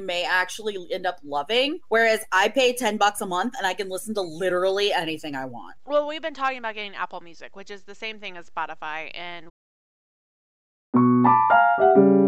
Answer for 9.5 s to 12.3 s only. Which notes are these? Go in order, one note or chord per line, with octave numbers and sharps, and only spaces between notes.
B2 C#6
A5 B5 D6
F5 G#5 A#5 F6
G4 E5 F#5
C#3 G3